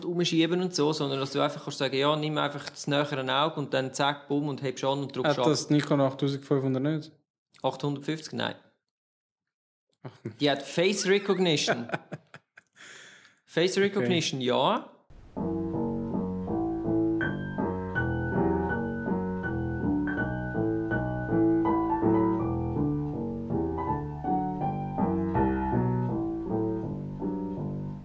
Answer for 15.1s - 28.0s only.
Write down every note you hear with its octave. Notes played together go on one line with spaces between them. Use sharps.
F#2 E3
F#1
F#2 F#3
A1
A2 E3
G1 G6
F#2 F#3
E1 F#6
E2 C3 F#3
F#1 F#6
F#2 F#3
E1 F#6
D2 D3 F#3
G6
B1 F#6
A2 E3
B1 F#6
A2 E3
A1 B5
A5
A2 F#3
B5
E1 D6
D2 D3
F#1
E2 C3
B5
D2 A5
D3 F#3 F#5
G1 G5
F#2 E3
C2 A5
B2 F#3
A1
A2 F#3
G1
G2 F#3
G1